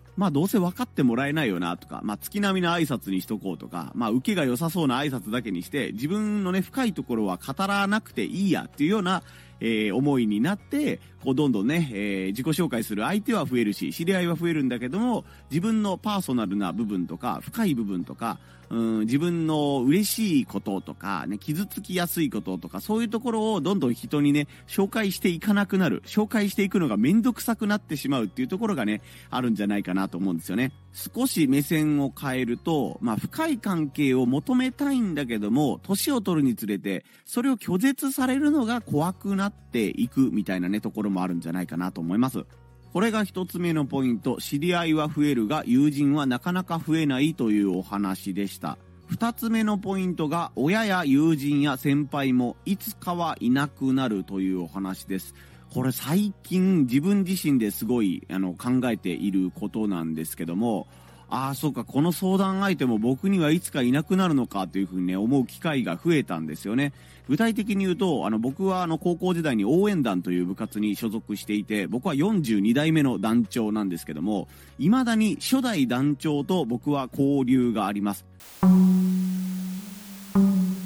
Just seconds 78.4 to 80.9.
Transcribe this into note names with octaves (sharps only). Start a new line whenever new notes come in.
F#3
G#3
G3
G3
F#3